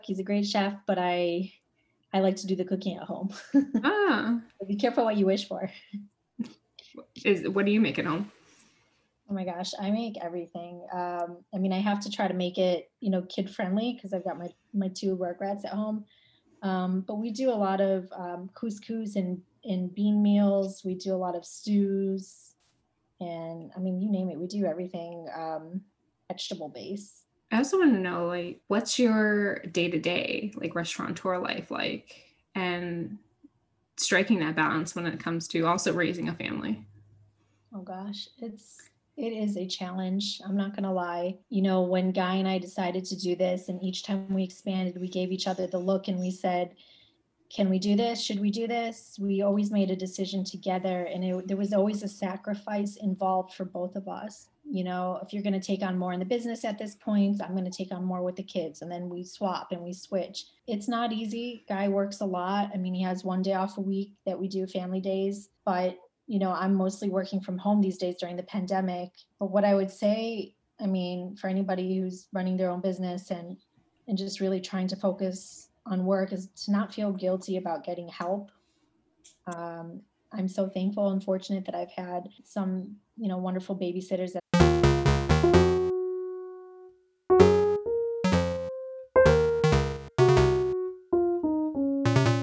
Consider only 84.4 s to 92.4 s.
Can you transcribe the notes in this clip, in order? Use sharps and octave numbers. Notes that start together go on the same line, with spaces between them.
F3
D#2 D#3 F4
C#2 C#3
C#2 C#3
D#2 D#3
F4
F2 F3 F#4
F#4
F#2 F#3 G#4
A#4
F#3
F2 F3 C5
C5
D#2 D#3 A#4
D#3
C#2 C#3
C3 F#4
C#3
C2 C3
F4
D#4
C#4
A#2
C3
A#2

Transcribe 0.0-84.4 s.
He's a great chef, but I I like to do the cooking at home. ah. So be careful what you wish for. Is what do you make at home? Oh my gosh, I make everything. Um, I mean, I have to try to make it, you know, kid friendly because I've got my my two work rats at home. Um, but we do a lot of um, couscous and and bean meals. We do a lot of stews and I mean, you name it, we do everything um, vegetable based. I also want to know, like, what's your day to day, like, restaurateur life like, and striking that balance when it comes to also raising a family? Oh gosh, it's it is a challenge. I'm not going to lie. You know, when Guy and I decided to do this, and each time we expanded, we gave each other the look and we said, can we do this? Should we do this? We always made a decision together, and it, there was always a sacrifice involved for both of us. You know, if you're going to take on more in the business at this point, I'm going to take on more with the kids, and then we swap and we switch. It's not easy. Guy works a lot. I mean, he has one day off a week that we do family days, but you know, I'm mostly working from home these days during the pandemic. But what I would say, I mean, for anybody who's running their own business and and just really trying to focus on work is to not feel guilty about getting help. Um, I'm so thankful and fortunate that I've had some, you know, wonderful babysitters that